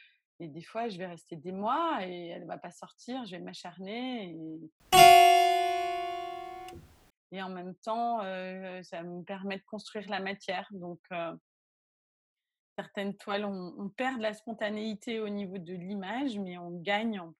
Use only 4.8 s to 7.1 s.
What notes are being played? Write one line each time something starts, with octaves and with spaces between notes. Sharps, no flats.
F4 F#4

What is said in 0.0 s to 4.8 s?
Et des fois, je vais rester des mois et elle va pas sortir. Je vais m'acharner